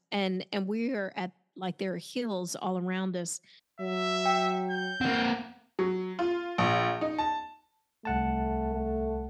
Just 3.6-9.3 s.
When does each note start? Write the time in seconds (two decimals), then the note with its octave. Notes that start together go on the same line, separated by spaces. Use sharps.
3.80 F#3 E5
4.26 G5
4.71 G6
5.01 A#3 C4 F#5
5.79 F#3
6.19 F4
6.58 A#1
7.01 D#4
7.19 A5
8.05 C2 A3 F#5 A5
8.75 A3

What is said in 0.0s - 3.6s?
And and we are at like there are hills all around us.